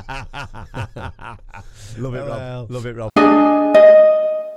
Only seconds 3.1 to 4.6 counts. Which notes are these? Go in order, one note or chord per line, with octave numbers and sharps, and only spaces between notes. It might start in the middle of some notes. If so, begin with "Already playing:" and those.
D4 G#4 D#5 G#5
D#5